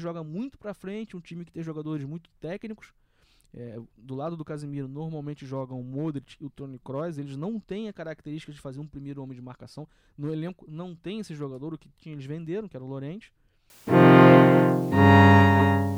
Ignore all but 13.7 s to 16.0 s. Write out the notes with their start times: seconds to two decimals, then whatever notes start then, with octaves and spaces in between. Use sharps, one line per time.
13.90 C3 D#3 F3
14.92 G2 C#3 A#5